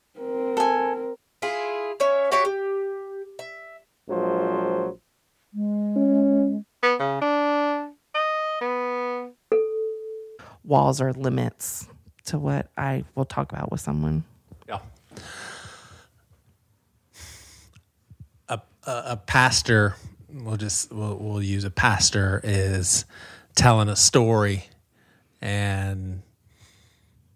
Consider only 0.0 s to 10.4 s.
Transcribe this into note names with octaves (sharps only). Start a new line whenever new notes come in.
C4 A#4
A4 G#5
E4 F4 G#4
C#4 C#5 E5
F#4 G4 C#5 E5
G4
E5
A#1 F3 F#3 G#3 C5
G#3
C#4
B3
C#3
D4
D#5
B3
A4